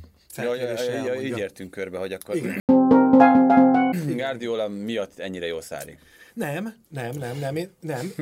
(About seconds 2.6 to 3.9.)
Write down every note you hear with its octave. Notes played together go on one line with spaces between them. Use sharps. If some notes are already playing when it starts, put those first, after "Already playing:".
C4
C4 A#4
C4
F5 G#5
C4
F5 G#5
C4
F#5